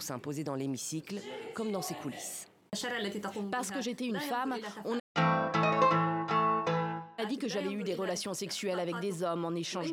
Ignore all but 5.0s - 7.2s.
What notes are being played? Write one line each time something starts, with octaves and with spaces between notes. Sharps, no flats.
G2 E3 A3 C4
A2 E3 A3
D#5
C#5
C5
A2 E3 A3
A2 E3 A3
A2 E3 A3 B4